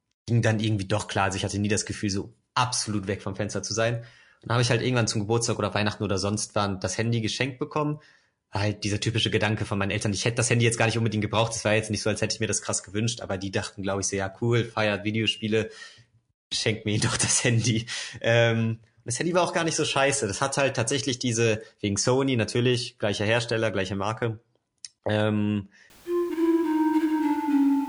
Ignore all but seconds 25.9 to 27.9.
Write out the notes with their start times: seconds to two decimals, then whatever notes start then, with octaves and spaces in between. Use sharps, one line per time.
26.06 F4
26.31 D#4
26.36 E4
26.64 D#4
26.93 D#4
27.00 E4
27.07 D#4
27.21 D4
27.49 C#4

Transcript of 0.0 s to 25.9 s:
ging dann irgendwie doch klar. Also ich hatte nie das Gefühl, so absolut weg vom Fenster zu sein. Und dann habe ich halt irgendwann zum Geburtstag oder Weihnachten oder sonst wann das Handy geschenkt bekommen. Halt dieser typische Gedanke von meinen Eltern. Ich hätte das Handy jetzt gar nicht unbedingt gebraucht. Das war jetzt nicht so, als hätte ich mir das krass gewünscht. Aber die dachten, glaube ich, so, ja cool, feiert Videospiele, schenkt mir doch das Handy. Ähm, das Handy war auch gar nicht so scheiße. Das hat halt tatsächlich diese, wegen Sony natürlich, gleicher Hersteller, gleiche Marke, ähm,